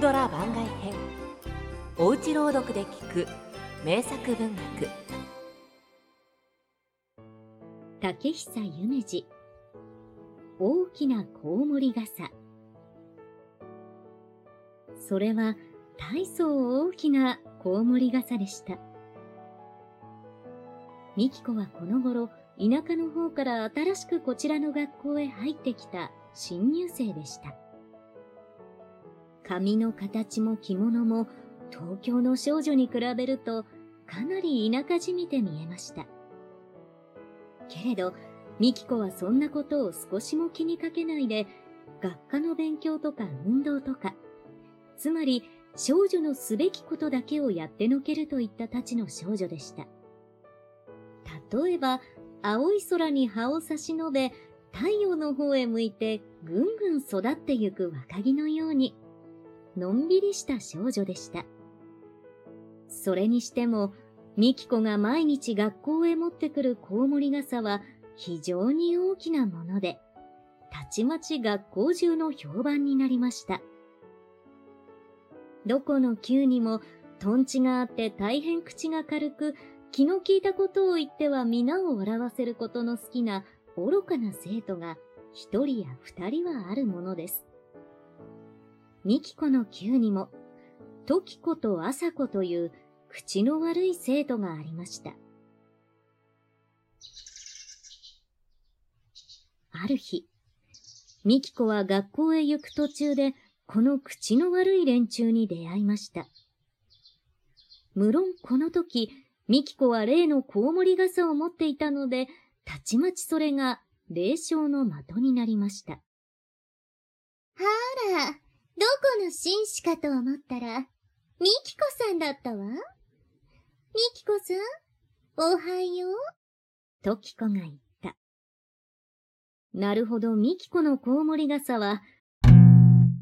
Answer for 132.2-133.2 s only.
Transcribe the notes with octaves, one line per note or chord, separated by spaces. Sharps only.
B2 F3